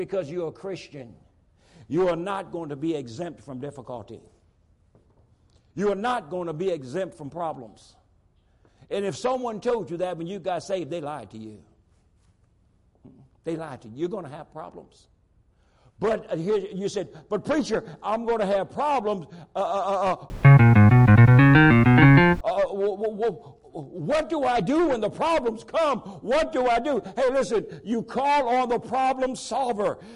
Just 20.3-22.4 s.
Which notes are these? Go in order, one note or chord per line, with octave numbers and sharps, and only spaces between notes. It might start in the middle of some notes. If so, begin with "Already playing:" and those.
C#3
A#2
G#2
B2
G#2
A#2
B2
C#3
D#3
A#2
B2
D#3
C#3
F3